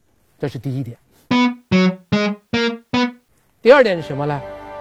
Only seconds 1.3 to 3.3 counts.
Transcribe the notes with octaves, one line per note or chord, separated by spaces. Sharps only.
B3
F#3
G#3
A#3
B3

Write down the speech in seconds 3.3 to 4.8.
第二点是什么呢？